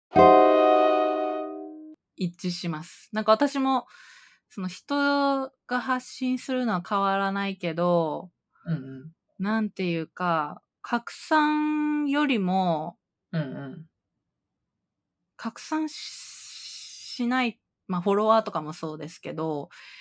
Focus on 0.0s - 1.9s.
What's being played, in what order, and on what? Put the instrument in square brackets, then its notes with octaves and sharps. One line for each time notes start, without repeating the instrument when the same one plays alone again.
[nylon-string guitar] D#4 C5 [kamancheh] F#4 D#5 [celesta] G4 E5 F#5